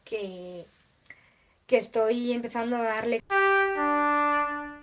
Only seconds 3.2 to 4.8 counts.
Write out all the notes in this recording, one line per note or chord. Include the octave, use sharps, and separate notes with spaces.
G4
D4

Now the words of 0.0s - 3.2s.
que, que estoy empezando a darle